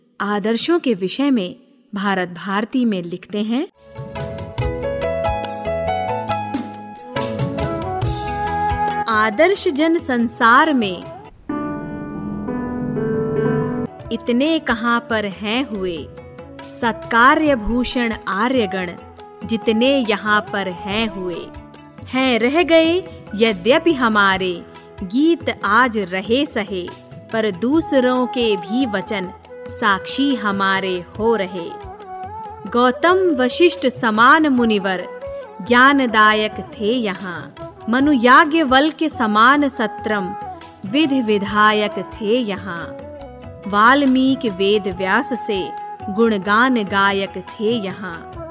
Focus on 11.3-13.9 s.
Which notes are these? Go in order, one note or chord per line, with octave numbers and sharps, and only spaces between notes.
D2 D4
E1
E1
E1
E1
E1
E1 B3
E1
D3
E1 A3
D3
E1
A3
D3 B3
D3